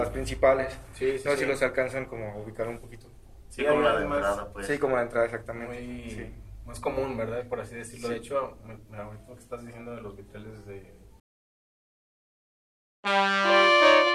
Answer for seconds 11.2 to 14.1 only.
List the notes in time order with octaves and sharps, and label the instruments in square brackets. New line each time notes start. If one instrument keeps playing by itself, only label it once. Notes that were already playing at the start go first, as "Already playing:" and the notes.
[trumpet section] G3
[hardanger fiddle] F4 D5
[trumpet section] D#4 C#5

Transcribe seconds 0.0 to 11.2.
las principales. Sí, sí, no sé sí. si los alcanzan como a ubicar un poquito. Sí, como la entrada, pues. Sí, como la entrada exactamente. muy Sí. más común, ¿verdad? Por así decirlo. Sí. De hecho, ahorita que estás diciendo de los vitrales de,